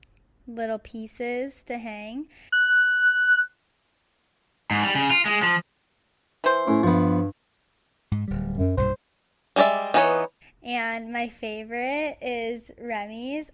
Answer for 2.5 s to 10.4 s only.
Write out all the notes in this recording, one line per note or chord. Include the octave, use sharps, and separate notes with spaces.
F#6
G#2
G3
C#3
F4
G#3
F3
E3 C5
A2 C#4
G2 F3 B3
G#2
D1 G3
F#2
B1 G2 A#2 C5
G3 G#3 G#4 D5 E5
E3 B3 D#4 B4 C#5